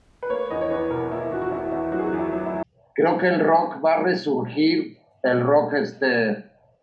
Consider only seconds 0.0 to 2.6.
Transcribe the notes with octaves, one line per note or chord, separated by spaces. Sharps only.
B4
A#3 C#5
E2 D#5
C#5
E2 B4
B2 A#4
A#3 E4
E2 F#4
F#4
E2 E4
E2 E4
F#3 F#4
G#4
F#4
E2
E4
F#3
E4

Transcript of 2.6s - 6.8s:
Creo que el rock va a resurgir, el rock, este,